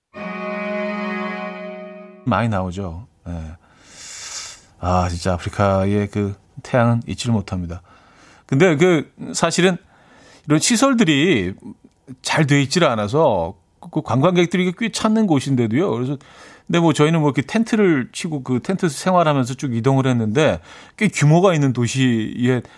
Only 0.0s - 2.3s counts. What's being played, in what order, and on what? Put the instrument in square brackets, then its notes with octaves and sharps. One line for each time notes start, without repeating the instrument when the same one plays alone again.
[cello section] F#3 G#3 F#4 D#5